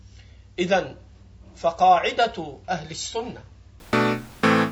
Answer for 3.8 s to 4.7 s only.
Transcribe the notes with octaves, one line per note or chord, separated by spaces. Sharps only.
B2 A3 D4
A2 E3 A3 C4